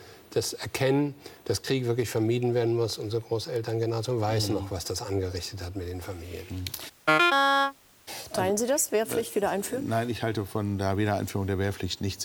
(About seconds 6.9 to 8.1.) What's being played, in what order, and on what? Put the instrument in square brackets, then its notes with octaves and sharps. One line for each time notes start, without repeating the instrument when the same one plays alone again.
[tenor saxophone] D#3
F4
C#4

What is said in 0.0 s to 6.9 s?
das Erkennen, dass Krieg wirklich vermieden werden muss. Unsere Großelterngeneration weiß mhm. noch, was das angerichtet hat mit den Familien. Mhm.